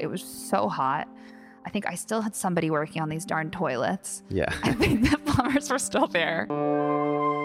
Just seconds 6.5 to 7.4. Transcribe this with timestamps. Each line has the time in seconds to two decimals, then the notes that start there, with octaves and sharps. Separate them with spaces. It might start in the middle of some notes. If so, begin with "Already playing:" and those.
Already playing: D3
6.62 C5
6.80 C6
6.99 C6
7.18 C6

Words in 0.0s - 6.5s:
It was so hot. I think I still had somebody working on these darn toilets. Yeah. I think the plumbers were still there.